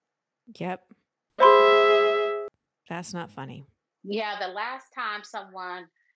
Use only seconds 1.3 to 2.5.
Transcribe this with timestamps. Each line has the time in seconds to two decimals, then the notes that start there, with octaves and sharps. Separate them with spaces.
1.40 G#4 C5 E5 B5 C6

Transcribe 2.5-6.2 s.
That's not funny. Yeah. The last time someone